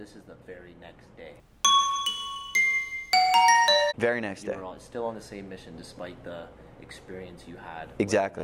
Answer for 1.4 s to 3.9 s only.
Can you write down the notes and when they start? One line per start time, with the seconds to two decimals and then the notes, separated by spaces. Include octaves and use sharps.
1.65 C#6
2.06 F#7
2.55 C7
3.13 F#5
3.34 A#5
3.48 A#6
3.68 D5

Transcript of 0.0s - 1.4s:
this is the very next day.